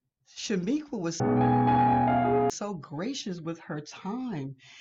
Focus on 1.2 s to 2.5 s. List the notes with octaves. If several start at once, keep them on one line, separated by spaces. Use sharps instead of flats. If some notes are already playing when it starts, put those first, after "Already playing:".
Already playing: B1 B2 G#3 B3 G5
G5
G#5
G#5
G5
G5
G#5
F5
G#4